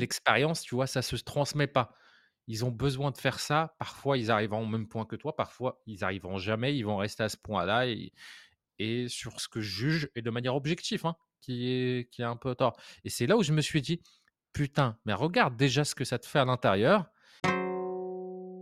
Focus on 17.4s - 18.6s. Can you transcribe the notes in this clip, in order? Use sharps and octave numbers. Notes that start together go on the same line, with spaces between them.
F#3 C5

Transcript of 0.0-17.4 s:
l'expérience, tu vois, ça se transmet pas. Ils ont besoin de faire ça. Parfois, ils arriveront au même point que toi. Parfois, ils arriveront jamais. Ils vont rester à ce point-là et, et sur ce que je juge et de manière objective, hein, qui est, qui est un peu tort. Et c'est là où je me suis dit, putain, mais regarde déjà ce que ça te fait à l'intérieur.